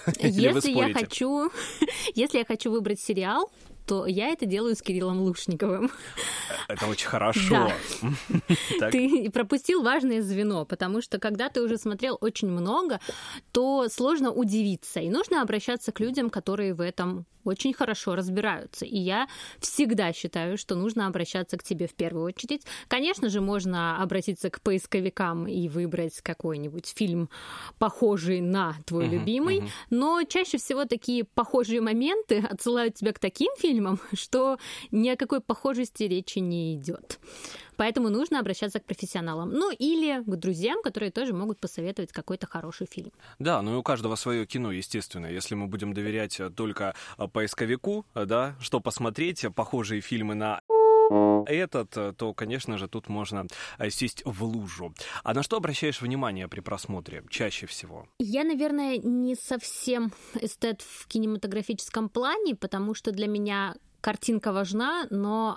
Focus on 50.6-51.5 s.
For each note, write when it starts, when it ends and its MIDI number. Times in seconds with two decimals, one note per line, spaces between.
50.70 51.08 69
51.10 51.36 44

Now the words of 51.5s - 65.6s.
этот, то, конечно же, тут можно сесть в лужу. А на что обращаешь внимание при просмотре чаще всего? Я, наверное, не совсем эстет в кинематографическом плане, потому что для меня картинка важна, но